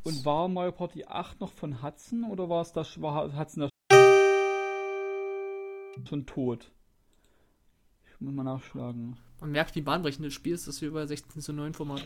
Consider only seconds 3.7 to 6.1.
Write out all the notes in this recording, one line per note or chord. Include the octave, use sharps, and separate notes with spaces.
G4 D#5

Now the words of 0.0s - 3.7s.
Und war Mario Party 8 noch von Hudson oder war es das, war Hudson da